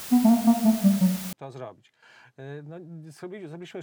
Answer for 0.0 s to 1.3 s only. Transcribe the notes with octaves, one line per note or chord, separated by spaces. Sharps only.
B3
A3
A#3
A#3
A3
G3
F#3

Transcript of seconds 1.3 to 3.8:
to zrobić. E, No, zrobili, zrobiliśmy